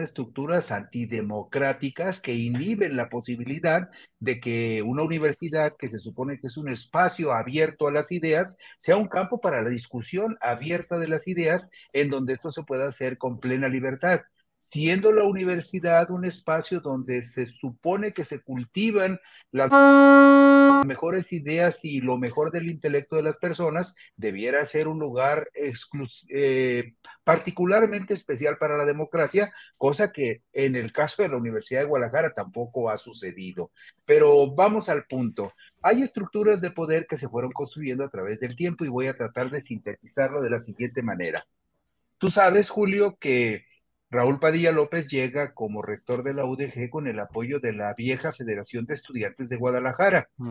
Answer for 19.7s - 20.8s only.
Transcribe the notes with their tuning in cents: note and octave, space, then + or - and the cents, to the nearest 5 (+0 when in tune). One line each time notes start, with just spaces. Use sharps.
C#4 +5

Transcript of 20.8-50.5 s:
mejores ideas y lo mejor del intelecto de las personas, debiera ser un lugar eh, particularmente especial para la democracia, cosa que en el caso de la Universidad de Guadalajara tampoco ha sucedido. Pero vamos al punto. Hay estructuras de poder que se fueron construyendo a través del tiempo y voy a tratar de sintetizarlo de la siguiente manera. Tú sabes, Julio, que Raúl Padilla López llega como rector de la UDG con el apoyo de la vieja Federación de Estudiantes de Guadalajara,